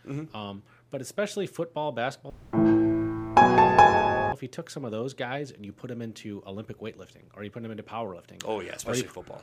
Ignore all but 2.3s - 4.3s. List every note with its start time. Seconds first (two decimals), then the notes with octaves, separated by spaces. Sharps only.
2.53 A2 E3
3.36 B2 F#3 G#5
3.58 A5
3.79 G#5